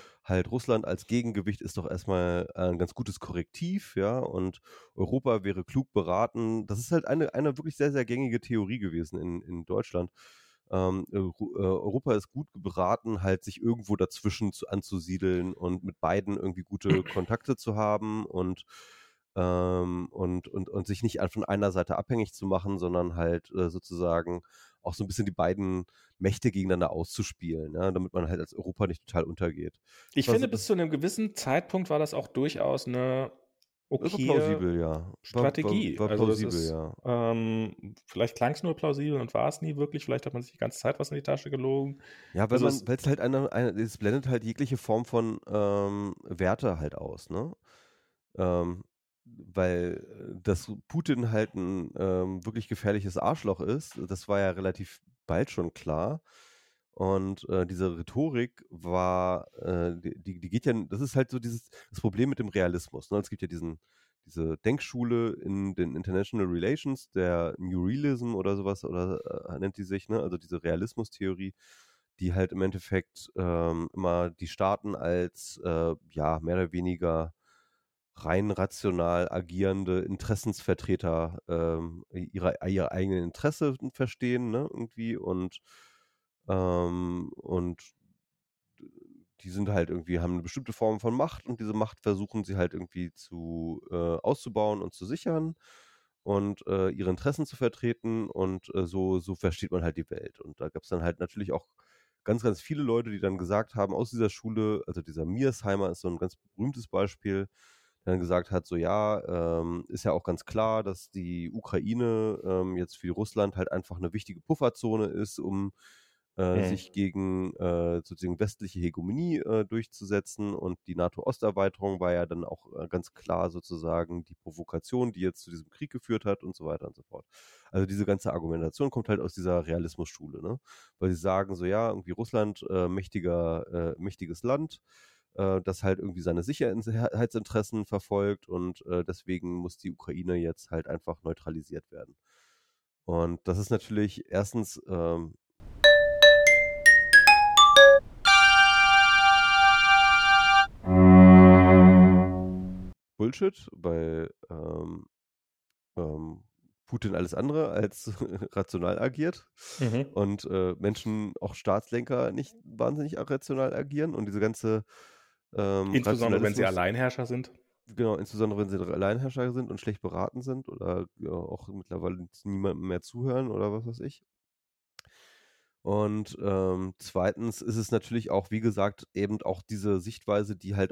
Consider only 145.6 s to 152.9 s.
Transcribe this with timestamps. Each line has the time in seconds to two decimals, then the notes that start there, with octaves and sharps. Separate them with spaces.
145.84 D5
146.23 D5
146.47 C7
146.86 A#6
147.13 G#6
147.27 G#5
147.57 D6
147.76 C#5
148.25 G5 D6 F6
150.88 F#2 F#3